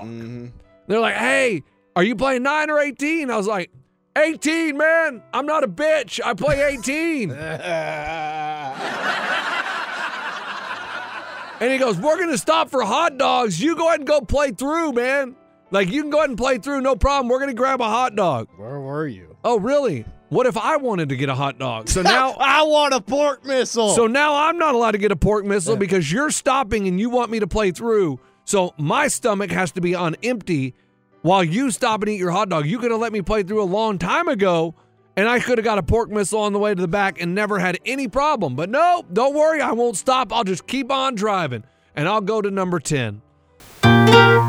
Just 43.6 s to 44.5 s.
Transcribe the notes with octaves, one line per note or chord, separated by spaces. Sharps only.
A#2 G4
A4
A#3 G4 A#4